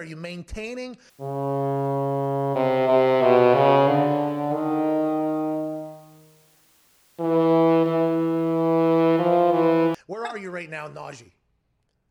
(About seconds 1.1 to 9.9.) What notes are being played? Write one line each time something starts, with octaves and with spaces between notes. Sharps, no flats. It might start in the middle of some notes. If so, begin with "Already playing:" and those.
C#3
C3
C3
B2
C#3
D3
D#3
E3
E3
F3
E3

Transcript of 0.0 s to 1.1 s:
Are you maintaining?